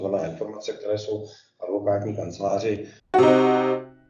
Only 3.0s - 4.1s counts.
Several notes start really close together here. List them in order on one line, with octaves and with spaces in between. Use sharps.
F#4 C3 D#4 C4